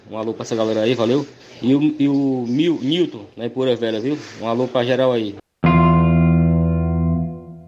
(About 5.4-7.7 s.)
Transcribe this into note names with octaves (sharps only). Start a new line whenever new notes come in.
E2 F4